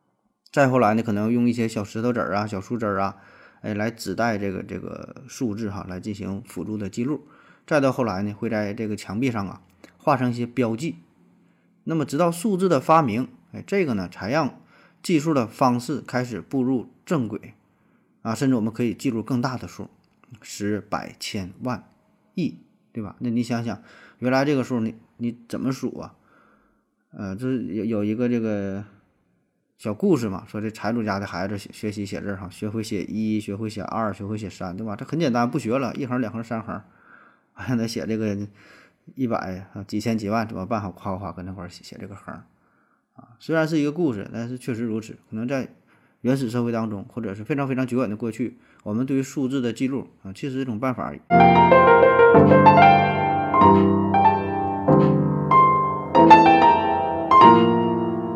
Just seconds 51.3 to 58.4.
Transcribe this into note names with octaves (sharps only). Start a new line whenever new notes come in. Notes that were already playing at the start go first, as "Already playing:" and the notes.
Already playing: F2 C3 F3 A#3 F5
G5
A#5
C5
A#4
C5
A#4
G2 D3 A3 C4 A4
C5
A5
F5
G5
C6
G2 E3 G3 A#5
G5
A5
E2 D3 G3 C4
C6
E2 E3 A3 C4 A#5
A5
G5
A#5
C6
A2 F3 A#3 A#5